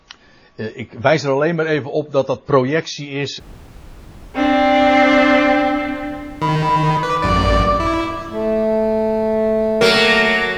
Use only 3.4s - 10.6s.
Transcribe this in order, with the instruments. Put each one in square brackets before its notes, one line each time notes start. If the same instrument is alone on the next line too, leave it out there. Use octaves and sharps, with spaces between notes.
[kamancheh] C4 D4
[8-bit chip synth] D#3 [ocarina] B5
[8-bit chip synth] B4 [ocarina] D6
[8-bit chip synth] A1 F#2 D5
E4
[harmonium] A3
[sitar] F#3 A#3 [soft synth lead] A#4